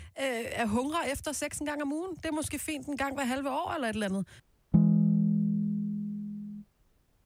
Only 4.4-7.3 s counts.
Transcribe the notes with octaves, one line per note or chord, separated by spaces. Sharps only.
E3 G#3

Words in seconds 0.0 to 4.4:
øh, er hungre efter sex en gang om ugen. Det er måske fint en gang hver halve år eller et eller andet.